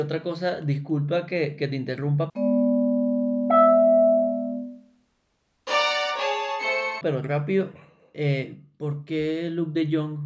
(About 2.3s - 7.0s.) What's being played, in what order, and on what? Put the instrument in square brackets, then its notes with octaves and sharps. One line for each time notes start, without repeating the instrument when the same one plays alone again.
[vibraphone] G#3 B3 D5
[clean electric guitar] E5
[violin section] D5 F#5 A#5 D6 A6
G#4 C#5 A5
A3 C5 C#7